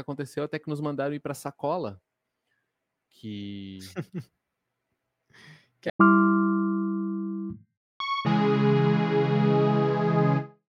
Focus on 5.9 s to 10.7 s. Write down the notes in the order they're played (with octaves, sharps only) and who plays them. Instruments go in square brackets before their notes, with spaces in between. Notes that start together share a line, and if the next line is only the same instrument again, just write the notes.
[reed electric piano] G3 E4 C6 D6 F6
[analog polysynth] C#6
C#3 E3 G#3 G#4